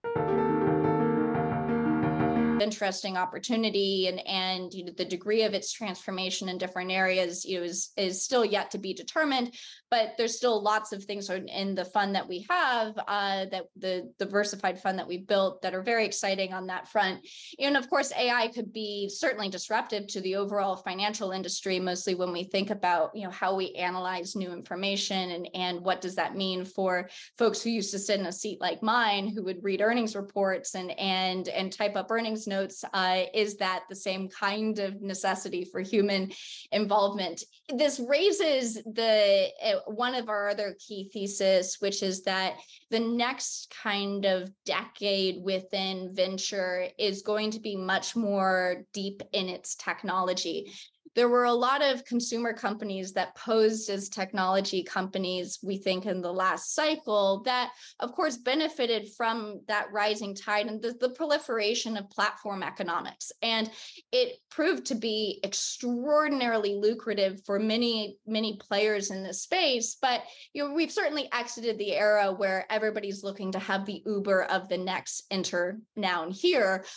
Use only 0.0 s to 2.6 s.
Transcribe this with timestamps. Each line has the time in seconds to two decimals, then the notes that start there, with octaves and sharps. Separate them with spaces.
0.04 A#4
0.15 D#2 A4
0.28 A#3 G4
0.38 A4
0.49 D#3
0.61 G4
0.67 D#2
0.84 D#2 A4
1.00 A#3
1.17 D#3
1.34 D#2
1.51 D#2
1.68 A#3
1.85 D#3
2.03 D#2
2.20 D#2
2.36 A#3